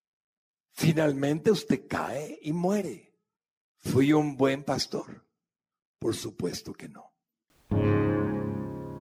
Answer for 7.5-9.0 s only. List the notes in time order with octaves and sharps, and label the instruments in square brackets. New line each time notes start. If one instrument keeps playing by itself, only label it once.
[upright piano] D#2 C#3 F3 G#3 C#4 [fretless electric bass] G#2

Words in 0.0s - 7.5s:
Finalmente usted cae y muere. ¿Fui un buen pastor? Por supuesto que no.